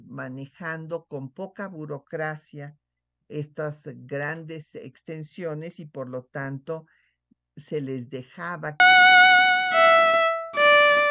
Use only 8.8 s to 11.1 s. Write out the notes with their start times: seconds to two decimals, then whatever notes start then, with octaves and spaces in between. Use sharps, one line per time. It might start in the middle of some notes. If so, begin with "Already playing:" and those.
Already playing: F#5
9.73 E5
10.57 D5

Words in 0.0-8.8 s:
manejando con poca burocracia estas grandes extensiones y por lo tanto se les dejaba